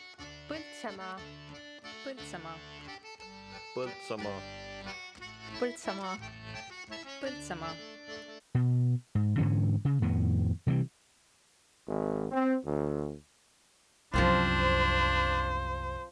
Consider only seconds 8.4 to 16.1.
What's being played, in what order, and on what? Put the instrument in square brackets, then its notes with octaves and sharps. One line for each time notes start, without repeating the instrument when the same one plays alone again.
[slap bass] B2
G#2
G#2 D3 E3 C#4
C#3
F2 A2 D#3 B3
C3 E3 F#3 G3
[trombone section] G#1
C4
D2
[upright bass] C2 F#2 [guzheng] F3 C4 F4 [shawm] D4 [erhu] C5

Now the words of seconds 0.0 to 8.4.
Põltsamaa. Põltsamaa. Põltsamaa. Põltsamaa. Põltsamaa.